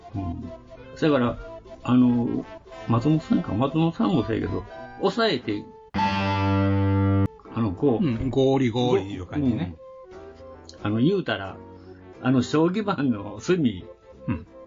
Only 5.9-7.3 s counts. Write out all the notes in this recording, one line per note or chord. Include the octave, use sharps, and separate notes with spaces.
G2 A5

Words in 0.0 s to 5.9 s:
うん。だから、あの、松本さんか、松本さんもそうやけど、押さえて、